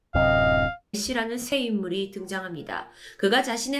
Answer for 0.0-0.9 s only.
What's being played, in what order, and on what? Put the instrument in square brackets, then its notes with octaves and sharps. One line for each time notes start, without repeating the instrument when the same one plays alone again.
[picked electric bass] D1 F#2 C3 [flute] D#5 [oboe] F5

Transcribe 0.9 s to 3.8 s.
씨라는 새 인물이 등장합니다. 그가 자신의